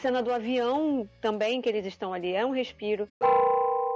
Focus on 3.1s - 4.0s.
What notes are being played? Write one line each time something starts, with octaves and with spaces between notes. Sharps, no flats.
A#4 B4 G5 B5 C6